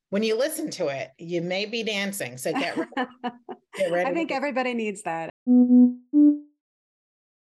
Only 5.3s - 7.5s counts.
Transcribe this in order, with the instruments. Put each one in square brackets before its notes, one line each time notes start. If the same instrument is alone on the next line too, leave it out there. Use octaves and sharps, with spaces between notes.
[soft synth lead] B3
B3
D4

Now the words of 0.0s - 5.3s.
when you listen to it, you may be dancing. So get ready. get ready I think everybody needs that.